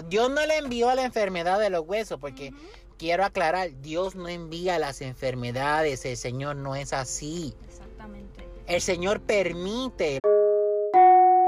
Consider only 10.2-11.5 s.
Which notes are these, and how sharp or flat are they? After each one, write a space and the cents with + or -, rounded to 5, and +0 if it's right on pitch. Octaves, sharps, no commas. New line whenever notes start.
G#4 -5 D#5 +0
F4 +40 F#5 +0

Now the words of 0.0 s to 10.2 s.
Dios no le envió a la enfermedad de los huesos porque quiero aclarar, Dios no envía las enfermedades, el Señor no es así. Exactamente. El Señor permite,